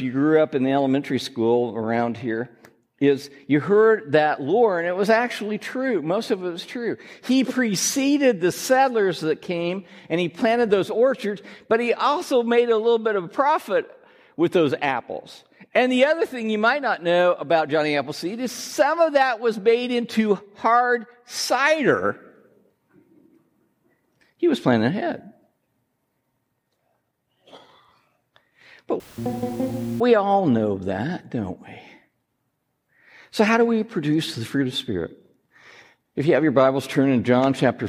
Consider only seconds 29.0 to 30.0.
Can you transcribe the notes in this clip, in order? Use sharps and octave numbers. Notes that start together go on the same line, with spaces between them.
A#2
B3
A#2 B3
C4
A#2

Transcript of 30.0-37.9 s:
we all know that, don't we? So, how do we produce the fruit of Spirit? If you have your Bibles, turn in John chapter